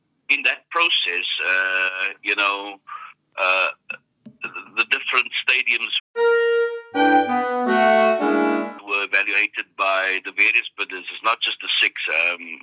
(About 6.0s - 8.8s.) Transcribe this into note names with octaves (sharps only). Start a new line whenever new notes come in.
A#4
A2 D4 B4 G5
B3
A3 F#4
G#3 A#3 C#4 D4 E4 G#4